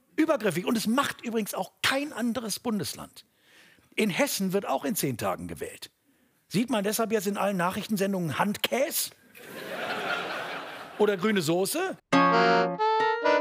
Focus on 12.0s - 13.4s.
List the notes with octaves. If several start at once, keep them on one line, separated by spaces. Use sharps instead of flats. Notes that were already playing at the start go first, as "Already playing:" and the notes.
F3 C#4 C#5
F#3 A#3
A4
A#4
D4 D#4 B4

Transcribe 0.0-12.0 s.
übergriffig. Und es macht übrigens auch kein anderes Bundesland. In Hessen wird auch in zehn Tagen gewählt. Sieht man deshalb jetzt in allen Nachrichtensendungen Handkäse? Oder grüne Soße?